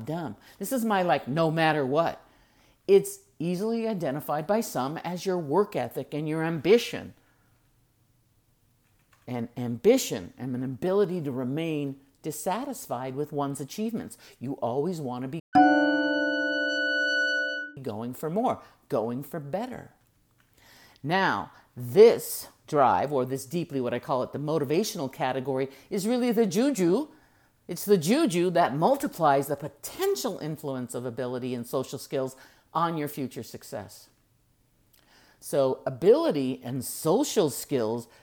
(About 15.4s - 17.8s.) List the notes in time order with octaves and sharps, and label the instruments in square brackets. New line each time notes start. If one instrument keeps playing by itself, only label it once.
[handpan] D4 D#4 [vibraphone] C5 D5 E5 [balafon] F#5 [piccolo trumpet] F#6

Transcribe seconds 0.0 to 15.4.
done. This is my like, no matter what. It's easily identified by some as your work ethic and your ambition. And ambition and an ability to remain dissatisfied with one's achievements. You always want to be